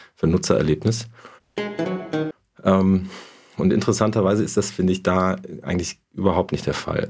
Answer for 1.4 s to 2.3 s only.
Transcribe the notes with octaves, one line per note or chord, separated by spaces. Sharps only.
G#3
E3
F#3
D#3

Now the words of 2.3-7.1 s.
Ähm, und interessanterweise ist das, finde ich, da eigentlich überhaupt nicht der Fall.